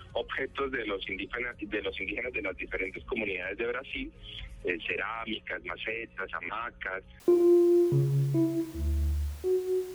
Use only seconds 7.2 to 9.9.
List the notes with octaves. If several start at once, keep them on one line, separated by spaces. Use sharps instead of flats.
F4
C#3
E4
D2
F#4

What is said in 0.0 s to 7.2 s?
objetos de los indígenas de los indígenas de las diferentes comunidades de Brasil, eh, cerámicas, macetas, hamacas,